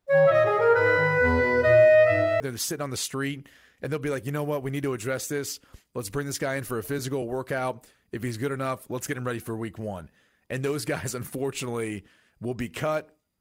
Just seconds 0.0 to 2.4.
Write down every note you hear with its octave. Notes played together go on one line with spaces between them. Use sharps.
D#3 C#5
E5
A#2 D#5
G#4
A#4
G#2 B4
D#3
E2
B2
A#2 D#5
G#2 E5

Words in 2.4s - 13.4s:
They're sitting on the street and they'll be like, you know what? We need to address this. Let's bring this guy in for a physical workout. If he's good enough, let's get him ready for week one. And those guys, unfortunately, will be cut,